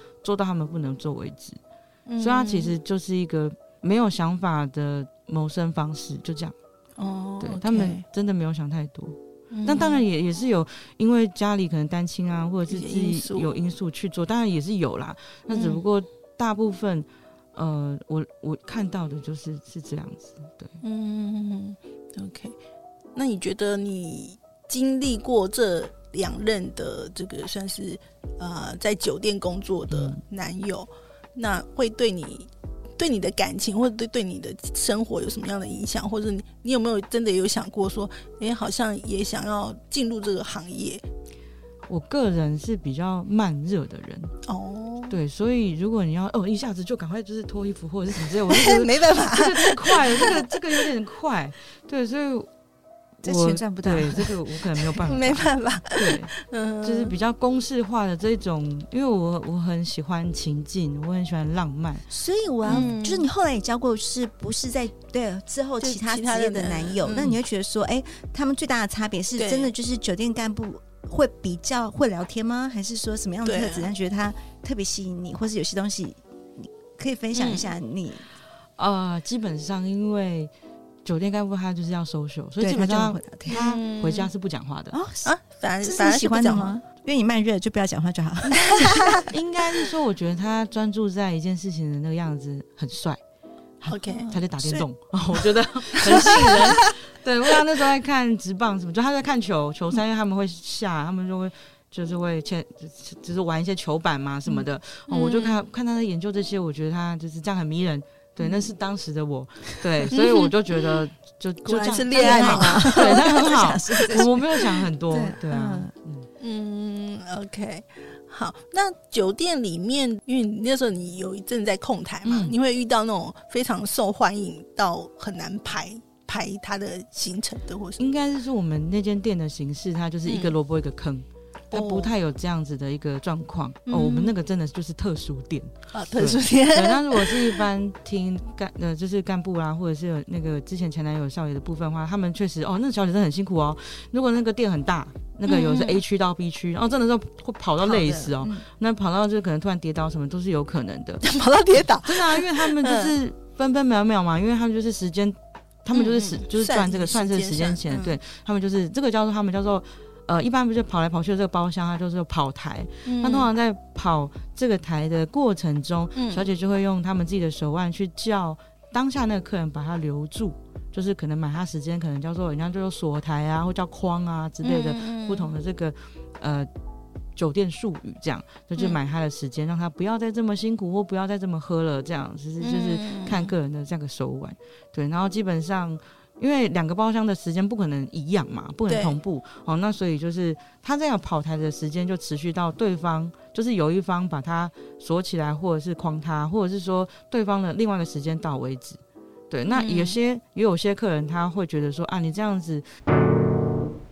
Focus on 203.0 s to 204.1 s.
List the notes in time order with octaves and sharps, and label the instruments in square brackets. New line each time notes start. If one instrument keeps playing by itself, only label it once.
[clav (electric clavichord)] F#2 A#2 D3 D#3 F#3